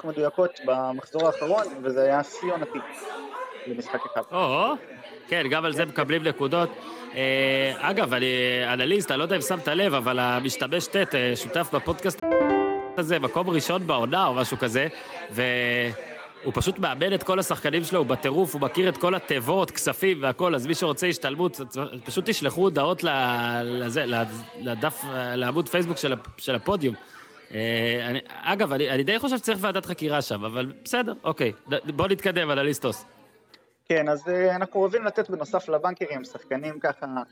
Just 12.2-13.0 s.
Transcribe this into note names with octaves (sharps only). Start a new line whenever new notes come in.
E4
C5
D4
G4